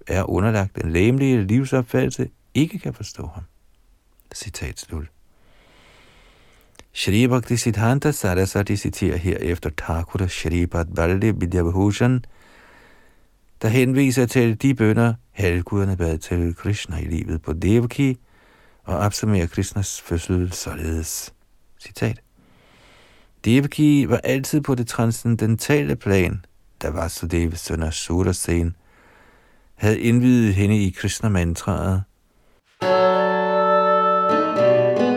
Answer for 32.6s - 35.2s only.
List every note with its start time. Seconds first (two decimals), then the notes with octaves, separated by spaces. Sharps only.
32.82 F#3 A4 C#5
33.12 D5
34.29 A3 D#4
34.56 B2 G3
34.96 G#3 B3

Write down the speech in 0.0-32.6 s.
er underlagt en læmelige livsopfattelse, ikke kan forstå ham. Citat slut. Shri Bhakti Siddhanta Saraswati citerer herefter Thakur Shri Bhadvalli Vidyabhushan, der henviser til de bønder, halvguderne bad til Krishna i livet på Devaki, og opsummerer Krishnas fødsel således. Citat. Devaki var altid på det transcendentale plan, da Devas søn af Surasen havde indvidet hende i Krishna-mantraet,